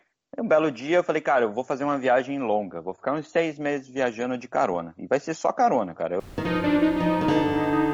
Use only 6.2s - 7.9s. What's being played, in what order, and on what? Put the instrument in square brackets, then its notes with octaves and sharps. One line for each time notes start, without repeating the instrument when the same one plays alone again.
[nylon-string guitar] D#3
[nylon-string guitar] F3 [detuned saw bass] D#4
[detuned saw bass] D4
D#4
[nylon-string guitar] F3 [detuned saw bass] D#4
[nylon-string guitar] D#3
D3
[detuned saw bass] D#4
D#4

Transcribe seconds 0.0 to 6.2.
Um belo dia eu falei, cara, eu vou fazer uma viagem longa, vou ficar uns seis meses viajando de carona. E vai ser só carona, cara.